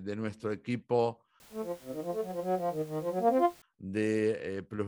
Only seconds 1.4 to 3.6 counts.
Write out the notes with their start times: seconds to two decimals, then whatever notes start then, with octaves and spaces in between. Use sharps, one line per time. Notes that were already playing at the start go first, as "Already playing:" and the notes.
1.53 A3
1.63 F3
1.82 C3
1.92 D#3
2.02 F3
2.12 A3
2.22 F#3
2.31 F3
2.42 F#3
2.56 F3
2.71 D#3
2.85 D#3
3.00 F3
3.10 F#3
3.20 A#3
3.29 C4
3.39 F4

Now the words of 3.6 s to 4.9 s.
de eh, Plus